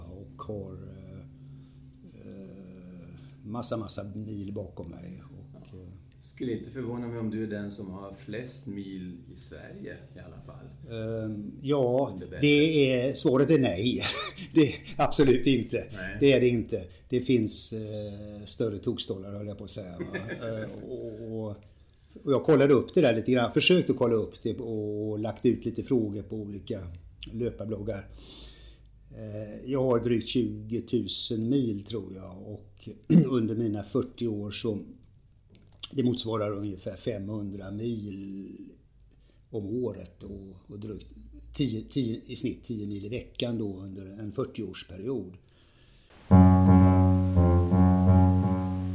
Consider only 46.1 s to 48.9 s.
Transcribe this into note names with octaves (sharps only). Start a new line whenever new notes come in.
F#2
F#2
F2
F#2
F#2
F#2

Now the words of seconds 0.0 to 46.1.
Och har massa, massa mil bakom mig. Skulle inte förvåna mig om du är den som har flest mil i Sverige i alla fall. Um, ja, det är, svaret är nej. det, absolut inte. Nej. Det är det inte. Det finns uh, större tokstollar höll jag på att säga. uh, och, och, och, jag kollade upp det där lite grann. Försökte kolla upp det och lagt ut lite frågor på olika löparbloggar. Eh, jag har drygt 20 000 mil tror jag och under mina 40 år så det motsvarar ungefär 500 mil om året och, och drygt 10, 10, i snitt 10 mil i veckan då under en 40-årsperiod.